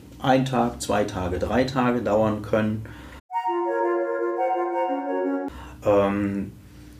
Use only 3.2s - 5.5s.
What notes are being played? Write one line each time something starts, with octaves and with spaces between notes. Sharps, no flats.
F#5 A#5
F4
A#4 C#5
F4
A#4 C#5
F4
C5 F#5 A#5
F4
C5 F#5 A#5
C#4
F#4 A#4 C#5
C#4